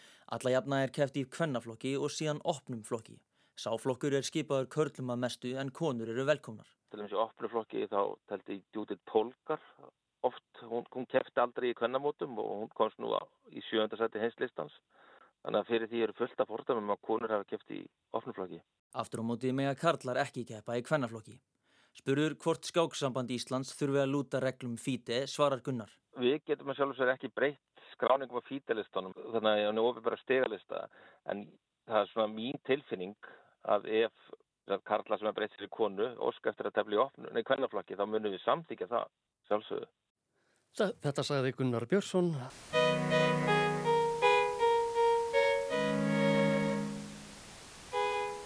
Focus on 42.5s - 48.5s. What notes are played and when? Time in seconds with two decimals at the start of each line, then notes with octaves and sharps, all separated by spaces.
42.73 D#3 F#3 B3 B4 D#5
43.11 B4 D#5
43.47 G#4
43.84 A#4
44.21 G#4 B4
44.59 A#4
44.95 A#4
45.33 A#4 C#5
45.69 D#3 G#3 C#4 B4 D#5
46.08 A#4 C#5
47.92 G#4 B4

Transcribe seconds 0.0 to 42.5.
Alla jafna er keft í kvennaflokki og síðan opnum flokki. Sáflokkur er skipaður körlum að mestu en konur eru velkomnar. Til dæmis í opnuflokki þá telti Judith Polgar oft, hún, hún kefti aldrei í kvennamótum og hún komst nú í sjöndarsætti hinslistans. Þannig að fyrir því eru fullt af fordamum að konur hafa keft í opnuflokki. Aftur á móti með að karlar ekki keppa í kvennaflokki. Spurur hvort skáksamband Íslands þurfi að lúta reglum fíti svarar Gunnar. Við getum að sjálf og sér ekki breytt skráningum á fítilistanum þannig að ég á nefnum bara stegalista en það er svona mín tilfinning að ef Karla sem er breytt fyrir konu ósk eftir að tefla í opnu, nei kvennaflakki þá munum við samþykja það sjálfsögðu. Þetta sagði Gunnar Björnsson,